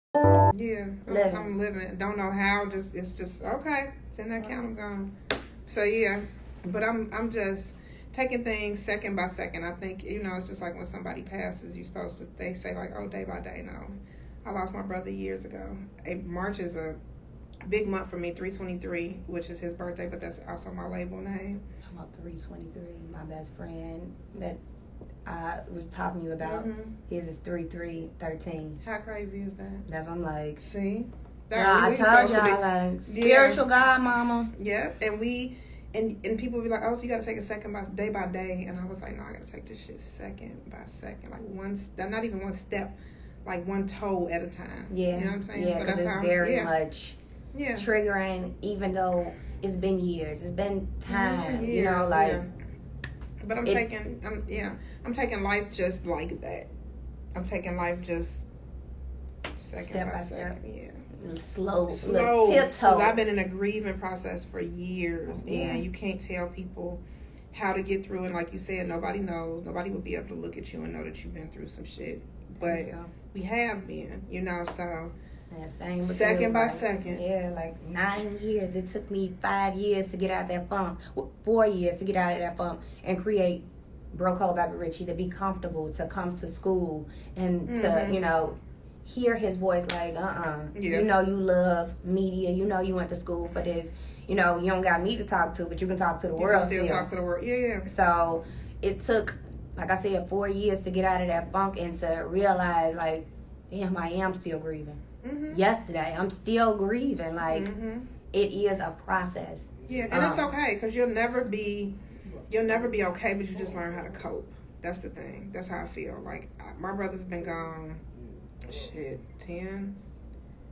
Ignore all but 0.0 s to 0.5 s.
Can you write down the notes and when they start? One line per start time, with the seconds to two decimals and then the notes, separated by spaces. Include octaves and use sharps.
0.14 D4
0.23 G2 E4
0.34 E4